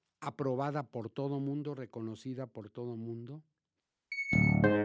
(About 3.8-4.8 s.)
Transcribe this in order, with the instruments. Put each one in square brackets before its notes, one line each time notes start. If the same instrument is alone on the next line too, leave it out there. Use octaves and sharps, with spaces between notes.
[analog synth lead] C#7
[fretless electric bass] D1
[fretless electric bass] G#2 [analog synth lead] C5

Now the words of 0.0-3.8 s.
aprobada por todo mundo, reconocida por todo mundo.